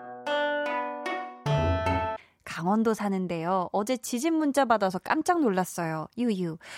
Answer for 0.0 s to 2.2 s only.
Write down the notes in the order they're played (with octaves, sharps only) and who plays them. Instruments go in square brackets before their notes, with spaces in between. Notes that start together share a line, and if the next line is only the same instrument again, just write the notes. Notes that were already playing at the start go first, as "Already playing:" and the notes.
Already playing: [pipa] B2
D4
B3
F#4
[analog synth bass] D3 [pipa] A3
[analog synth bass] E2
F#2
[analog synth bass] F#2 [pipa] A4